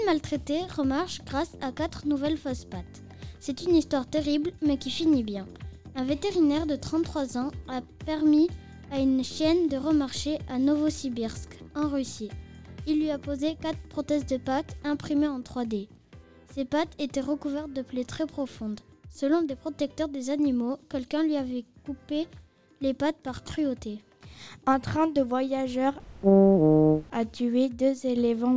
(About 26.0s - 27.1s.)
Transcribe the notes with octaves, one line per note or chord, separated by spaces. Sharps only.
G3
D#3